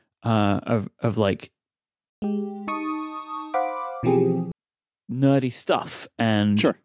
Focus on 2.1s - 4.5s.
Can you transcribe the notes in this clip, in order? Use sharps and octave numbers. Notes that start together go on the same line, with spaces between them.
G#3 G4
D#4 A5 C#6 D#6
C5 F5 F#5 B5 D6
B2 E3 F3 C4 G4 G#4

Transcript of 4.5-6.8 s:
nerdy stuff and Sure.